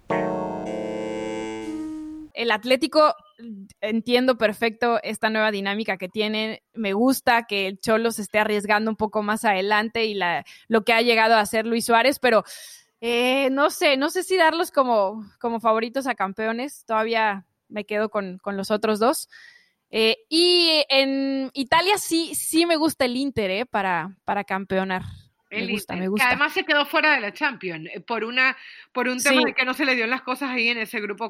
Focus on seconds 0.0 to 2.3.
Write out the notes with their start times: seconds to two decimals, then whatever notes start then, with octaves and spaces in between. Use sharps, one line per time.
0.10 G#2 D#3 F#3 A3 C#5
0.65 A2 C5
1.63 D#4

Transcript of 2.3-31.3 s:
El Atlético, entiendo perfecto esta nueva dinámica que tienen. Me gusta que el Cholo se esté arriesgando un poco más adelante y la, lo que ha llegado a hacer Luis Suárez, pero eh, no sé, no sé si darlos como, como favoritos a campeones. Todavía me quedo con, con los otros dos. Eh, y en Italia sí, sí me gusta el Inter eh, para, para campeonar. me gusta, me gusta. Que además se quedó fuera de la Champions eh, por una por un tema de que no se le dio las cosas ahí en ese grupo